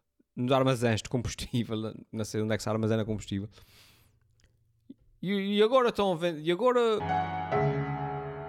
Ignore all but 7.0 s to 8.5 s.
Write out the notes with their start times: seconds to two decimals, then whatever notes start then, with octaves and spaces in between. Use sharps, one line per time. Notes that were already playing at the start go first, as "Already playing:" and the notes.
Already playing: F#2 E3 G#3 C#4 G#5
7.09 F#5
7.52 D2 C#3 G#3 C#4 E5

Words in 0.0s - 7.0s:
nos armazéns de combustível? Não sei onde é que se armazena combustível. E, e, agora estão a vender, e agora